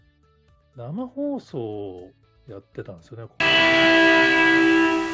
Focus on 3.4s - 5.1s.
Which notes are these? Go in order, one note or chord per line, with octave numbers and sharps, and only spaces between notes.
E4 G4